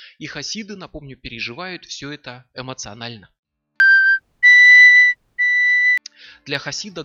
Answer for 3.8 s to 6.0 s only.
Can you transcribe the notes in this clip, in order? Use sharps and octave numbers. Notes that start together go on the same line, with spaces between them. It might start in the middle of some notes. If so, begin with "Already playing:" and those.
Already playing: G6
B6
B6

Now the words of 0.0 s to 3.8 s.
И хасиды, напомню, переживают все это эмоционально.